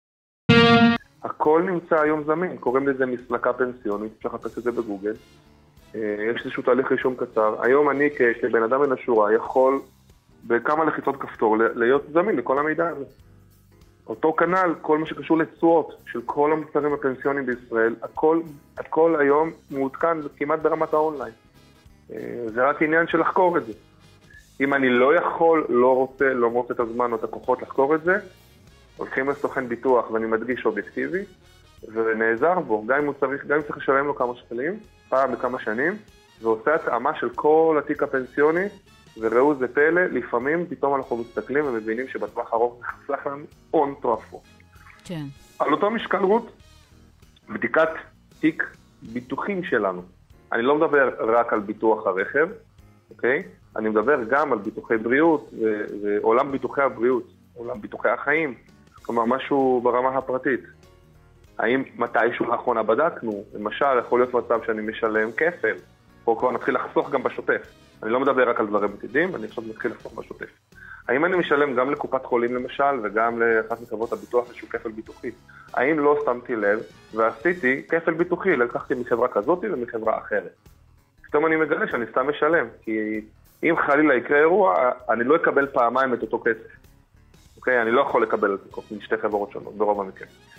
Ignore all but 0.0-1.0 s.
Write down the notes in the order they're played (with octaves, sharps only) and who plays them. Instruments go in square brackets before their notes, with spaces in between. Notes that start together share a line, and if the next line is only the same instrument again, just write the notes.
[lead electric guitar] A#3